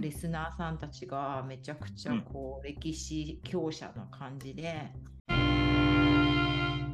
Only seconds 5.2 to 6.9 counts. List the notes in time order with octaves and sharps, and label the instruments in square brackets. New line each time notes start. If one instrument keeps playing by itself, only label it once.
[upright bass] B1 C#3 [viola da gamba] G2 [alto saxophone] F4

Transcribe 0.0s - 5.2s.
リスナーさんたちがめちゃくちゃこう、歴史強者の感じで